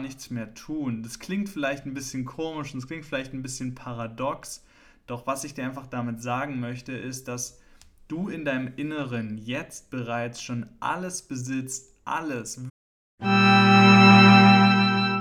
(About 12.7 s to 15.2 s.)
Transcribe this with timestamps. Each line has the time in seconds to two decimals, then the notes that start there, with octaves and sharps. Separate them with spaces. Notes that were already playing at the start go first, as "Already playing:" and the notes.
13.24 A#2 G3 G5 E6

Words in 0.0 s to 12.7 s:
nichts mehr tun. Das klingt vielleicht ein bisschen komisch und es klingt vielleicht ein bisschen paradox, doch was ich dir einfach damit sagen möchte, ist, dass du in deinem Inneren jetzt bereits schon alles besitzt, alles,